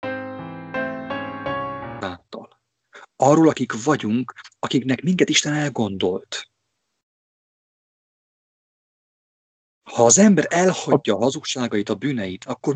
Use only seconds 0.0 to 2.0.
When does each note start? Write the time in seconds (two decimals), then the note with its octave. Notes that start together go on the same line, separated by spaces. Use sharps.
0.03 G#2 C4 C5
0.39 E3
0.74 A3 C4 C5
1.10 G#2 C#4 C#5
1.46 C2 C#4 C#5
1.82 A#2